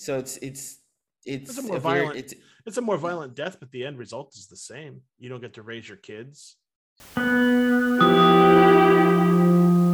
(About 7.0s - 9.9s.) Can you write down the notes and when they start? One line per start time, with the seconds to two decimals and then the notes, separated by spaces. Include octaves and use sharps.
7.17 B3
8.01 F3 E4 G4 D#6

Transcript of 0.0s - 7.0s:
So it's it's it's, It's a more very- violent- it's It's a more violent death, but the end result is the same. You don't get to raise your kids.